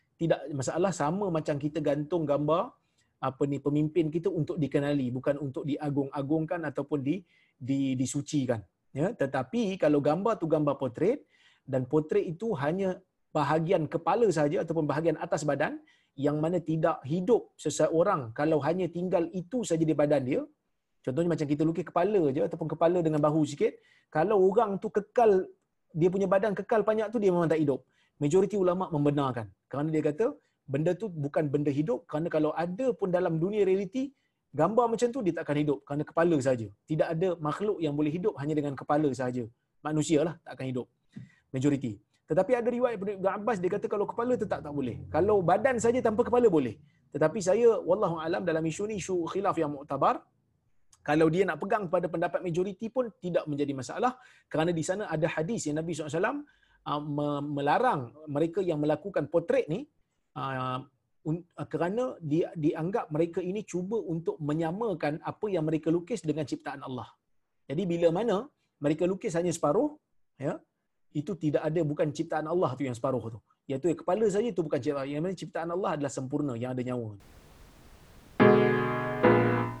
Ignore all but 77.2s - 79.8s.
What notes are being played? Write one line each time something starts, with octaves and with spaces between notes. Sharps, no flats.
B2 D3 G#3
A#1 G#3 B3 F4